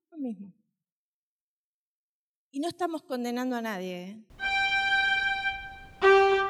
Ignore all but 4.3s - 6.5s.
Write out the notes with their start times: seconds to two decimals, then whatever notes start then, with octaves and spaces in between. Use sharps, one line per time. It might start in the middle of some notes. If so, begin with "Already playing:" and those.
4.42 G5
6.02 G4